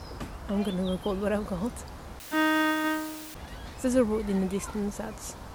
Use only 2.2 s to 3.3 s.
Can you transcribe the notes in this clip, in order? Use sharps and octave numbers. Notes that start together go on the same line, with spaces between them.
D#4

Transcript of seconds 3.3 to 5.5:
There's a road in the distance that's